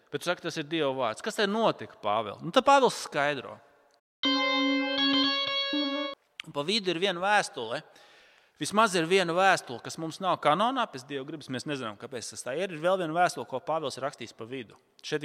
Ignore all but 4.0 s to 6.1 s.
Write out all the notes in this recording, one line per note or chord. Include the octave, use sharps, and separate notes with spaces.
C#4 C5
C#5
C5
C#5
C#5
D4
C#4
D4